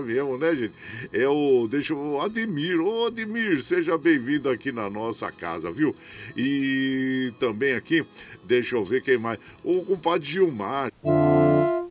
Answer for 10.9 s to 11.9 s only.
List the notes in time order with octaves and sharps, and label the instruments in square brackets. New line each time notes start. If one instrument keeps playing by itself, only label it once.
[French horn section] F2 D3 [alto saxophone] F4 [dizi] E5